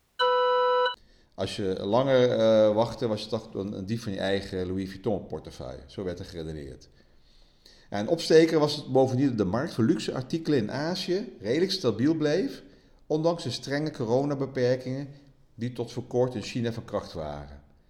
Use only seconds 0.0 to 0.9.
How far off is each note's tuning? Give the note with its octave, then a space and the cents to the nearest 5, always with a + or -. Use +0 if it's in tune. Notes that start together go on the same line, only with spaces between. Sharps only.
B4 +20 B5 +0 E6 +0